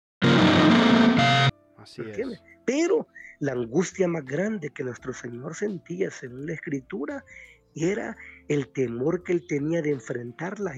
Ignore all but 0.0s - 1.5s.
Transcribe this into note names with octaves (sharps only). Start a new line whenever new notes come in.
C#3 F3 A#3
G2 F#3 A#3 D#4 E4
D3 F3 D#4
A3 A#3 C4
C3 F5